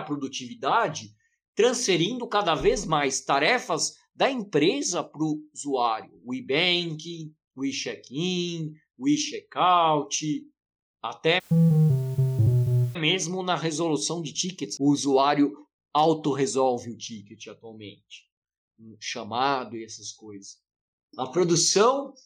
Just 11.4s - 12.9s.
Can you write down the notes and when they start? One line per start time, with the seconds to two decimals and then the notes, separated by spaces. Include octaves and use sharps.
11.51 E3
11.70 D#3
11.89 C3
12.18 C3
12.39 A2
12.46 B2
12.66 B2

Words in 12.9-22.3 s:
mesmo na resolução de tickets, o usuário autorresolve o ticket atualmente. Um chamado e essas coisas. A produção,